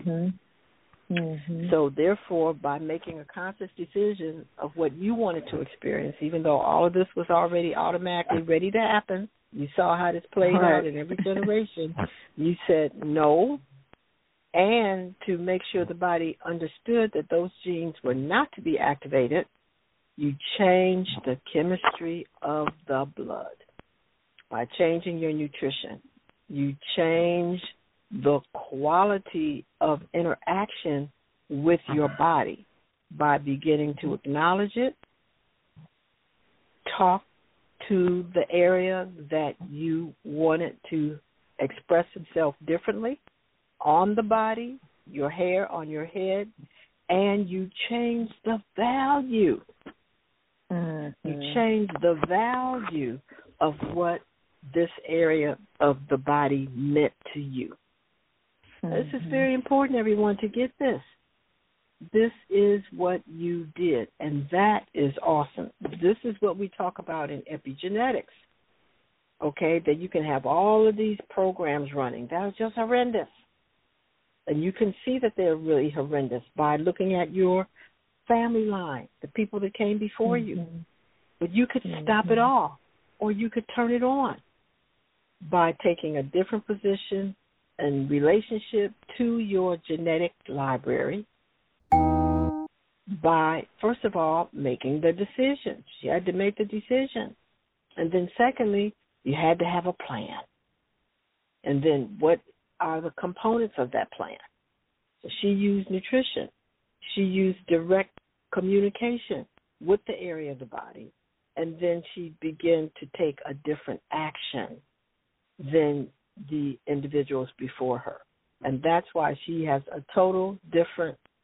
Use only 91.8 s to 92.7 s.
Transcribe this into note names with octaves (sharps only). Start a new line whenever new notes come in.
E2 D#4 G5